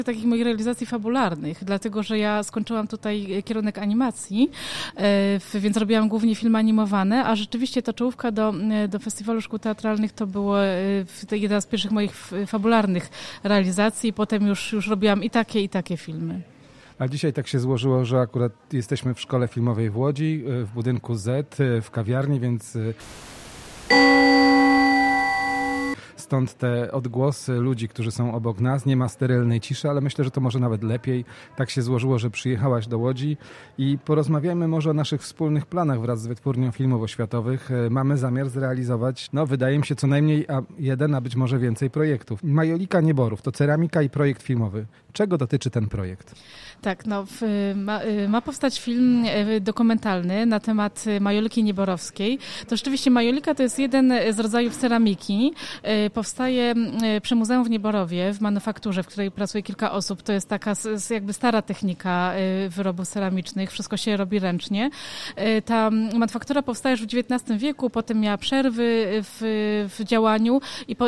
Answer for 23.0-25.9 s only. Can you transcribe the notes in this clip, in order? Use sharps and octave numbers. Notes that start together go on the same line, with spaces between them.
C#4 B4 G5 B6